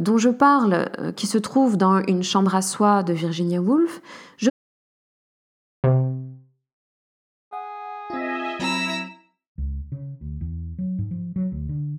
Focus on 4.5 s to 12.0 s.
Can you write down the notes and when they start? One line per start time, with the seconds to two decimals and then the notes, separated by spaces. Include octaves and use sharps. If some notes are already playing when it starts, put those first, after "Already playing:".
5.84 C3
7.53 G#4 F#5
8.10 C4 F4 D#5 E5 G#5
8.60 F#3 C4 E4 A#5 E6
9.58 C#2
9.92 C#3
10.21 D2
10.41 E2
10.79 F#3
10.98 G#2
11.11 F3
11.36 F#3
11.52 D2
11.69 D3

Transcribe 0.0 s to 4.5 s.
dont je parle, euh, qui se trouve dans Une chambre à soie de Virginia Woolf, je